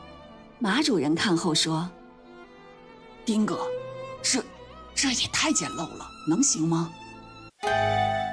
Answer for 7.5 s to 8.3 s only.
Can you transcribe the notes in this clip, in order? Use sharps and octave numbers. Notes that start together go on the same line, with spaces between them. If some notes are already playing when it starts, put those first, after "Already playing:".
G#1 G#4 E5 F#5 G5 A6